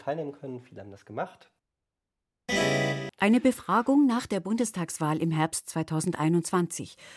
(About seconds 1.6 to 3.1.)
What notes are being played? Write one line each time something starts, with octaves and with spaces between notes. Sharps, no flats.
C#3 G3 B3 D#4 E4